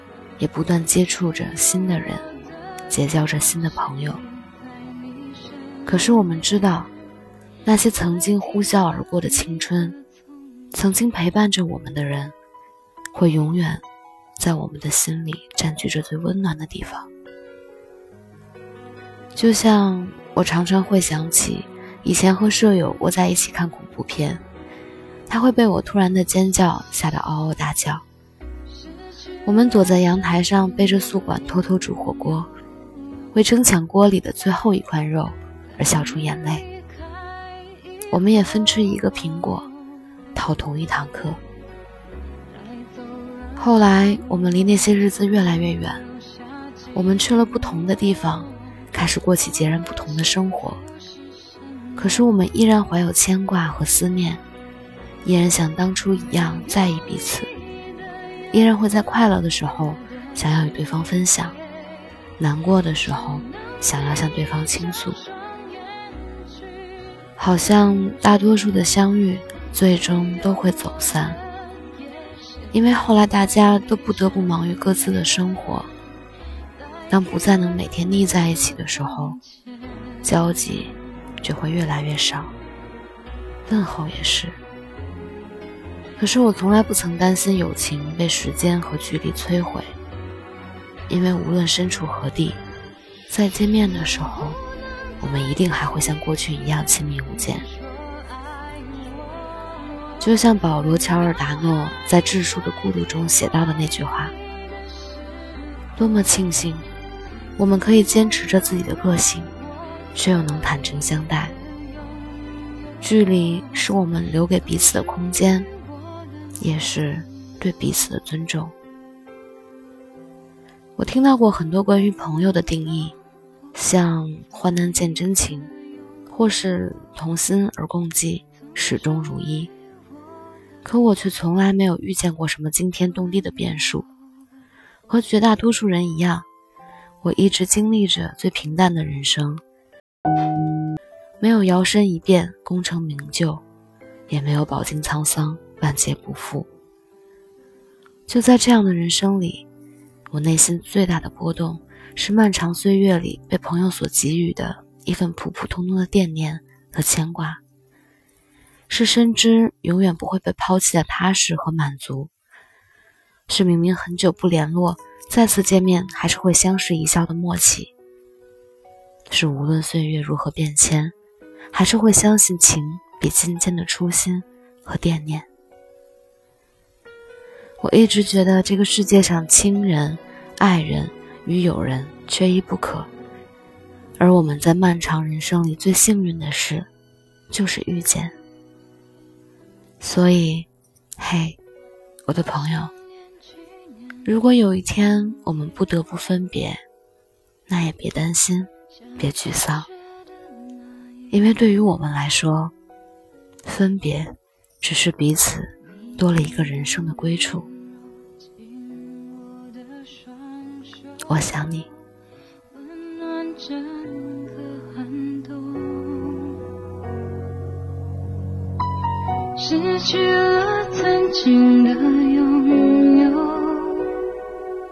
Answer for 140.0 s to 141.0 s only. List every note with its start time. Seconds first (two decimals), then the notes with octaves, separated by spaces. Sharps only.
140.25 D#3 F#5
140.56 D#3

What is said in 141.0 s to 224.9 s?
没有摇身一变功成名就，也没有饱经沧桑万劫不复。就在这样的人生里，我内心最大的波动是漫长岁月里被朋友所给予的一份普普通通的惦念和牵挂，是深知永远不会被抛弃的踏实和满足，是明明很久不联络，再次见面还是会相视一笑的默契，是无论岁月如何变迁，还是会相信情比金坚的初心和惦念。我一直觉得这个世界上亲人、爱人与友人缺一不可，而我们在漫长人生里最幸运的事，就是遇见。所以，嘿，我的朋友，如果有一天我们不得不分别，那也别担心，别沮丧，因为对于我们来说，分别只是彼此。多了一个人生的归处，我想你。失去了曾经的拥有，